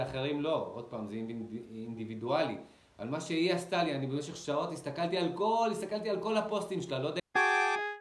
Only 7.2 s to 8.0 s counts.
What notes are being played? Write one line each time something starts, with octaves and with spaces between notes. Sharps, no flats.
F#4 G#4 G5 A5 D6 G#6